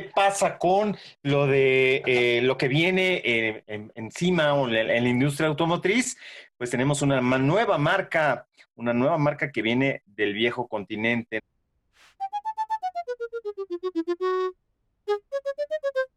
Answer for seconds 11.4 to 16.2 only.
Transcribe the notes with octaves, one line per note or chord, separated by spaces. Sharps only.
G5
G#5
A5
A5
A5
F#5
F5
B4
A#4
A#4
G#4
G4
F4
F#4
E4
F4
F#4
G#4
C#5
C#5
D5
D#5
C#5
C5